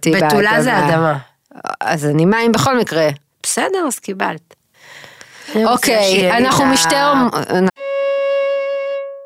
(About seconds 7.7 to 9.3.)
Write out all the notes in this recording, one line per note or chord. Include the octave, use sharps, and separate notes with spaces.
C#5